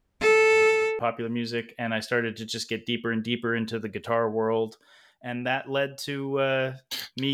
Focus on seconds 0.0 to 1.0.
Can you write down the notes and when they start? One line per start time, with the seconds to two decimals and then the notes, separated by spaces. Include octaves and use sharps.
0.21 A4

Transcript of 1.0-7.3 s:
popular music, and I started to just get deeper and deeper into the guitar world. And that led to uh, me